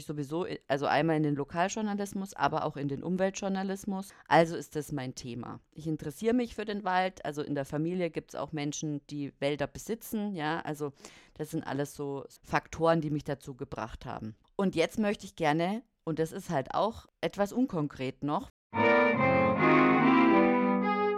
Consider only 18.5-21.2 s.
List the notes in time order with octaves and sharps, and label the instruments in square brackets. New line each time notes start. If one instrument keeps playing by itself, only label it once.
[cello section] A2 B3 A#4 D5
F#2 A2 C#3 C4 C5
D#3 G#3 C4 F4 F#4 G#4
A#3 C4 E4 G4
G3 B3
G#4